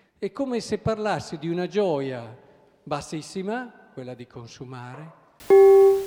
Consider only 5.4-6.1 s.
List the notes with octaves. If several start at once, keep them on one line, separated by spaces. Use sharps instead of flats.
G4